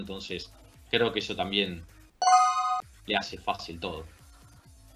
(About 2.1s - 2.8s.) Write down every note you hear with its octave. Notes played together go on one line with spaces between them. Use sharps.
F#5
C6
D#6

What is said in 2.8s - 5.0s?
le hace fácil todo.